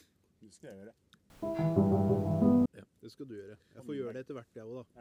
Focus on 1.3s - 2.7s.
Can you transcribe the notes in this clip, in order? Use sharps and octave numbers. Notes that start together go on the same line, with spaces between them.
E4
E3
G2
G2
G2
E3
B3